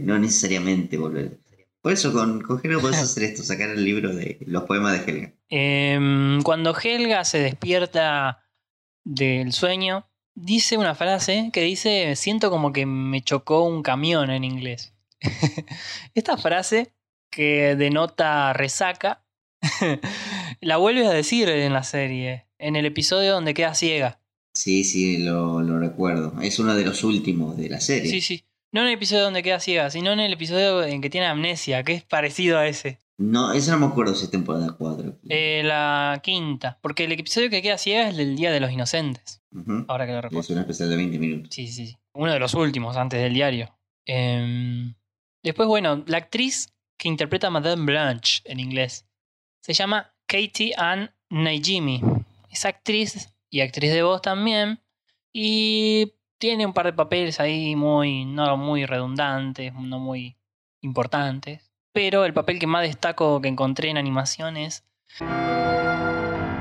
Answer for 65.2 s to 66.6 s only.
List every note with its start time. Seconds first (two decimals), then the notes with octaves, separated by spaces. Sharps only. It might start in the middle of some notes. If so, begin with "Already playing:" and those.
Already playing: C2 E3
65.28 C3 F5
65.47 B3
65.64 G1
65.82 E3
66.00 G2
66.17 A3
66.35 F1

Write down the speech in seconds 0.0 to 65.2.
No necesariamente volver. Por eso, con, con Helga podés hacer esto, sacar el libro de los poemas de Helga. Em, cuando Helga se despierta del sueño, dice una frase que dice, siento como que me chocó un camión en inglés. Esta frase, que denota resaca, la vuelve a decir en la serie, en el episodio donde queda ciega. Sí, sí, lo, lo recuerdo. Es uno de los últimos de la serie. Sí, sí. No en el episodio donde queda ciega, sino en el episodio en que tiene amnesia, que es parecido a ese. No, eso no me acuerdo si es temporada 4. Eh, la quinta, porque el episodio que queda ciega es el Día de los Inocentes, ahora que lo recuerdo. Es un especial de 20 minutos. Sí, sí, sí. Uno de los últimos antes del diario. Em, después, bueno, la actriz que interpreta a Madame Blanche en inglés se llama Katie Ann Naijimi. Es actriz y actriz de voz también. Y tiene un par de papeles ahí muy, no muy redundantes, no muy importantes. Pero el papel que más destaco que encontré en animación es